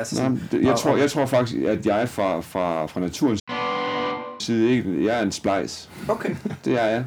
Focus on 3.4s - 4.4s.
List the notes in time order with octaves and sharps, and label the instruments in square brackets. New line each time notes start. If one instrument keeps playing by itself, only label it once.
[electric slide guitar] B3 D4 [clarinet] C6